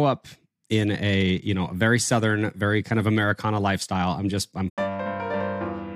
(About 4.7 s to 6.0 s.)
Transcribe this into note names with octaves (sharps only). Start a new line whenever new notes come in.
G2 D5
C5
G2
A#4
G2 D5
C5
E2 F4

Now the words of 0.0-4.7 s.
up in a you know a very southern very kind of americana lifestyle. I'm just i'm